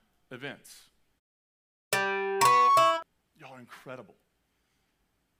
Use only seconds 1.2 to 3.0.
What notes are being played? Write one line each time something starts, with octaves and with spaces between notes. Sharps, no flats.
G3
A#3 B3 C#6
E4